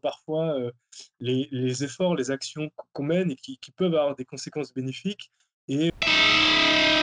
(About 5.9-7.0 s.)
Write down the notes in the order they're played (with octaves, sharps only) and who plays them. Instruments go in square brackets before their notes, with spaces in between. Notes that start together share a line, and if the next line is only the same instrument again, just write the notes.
[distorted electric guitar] D#4 E5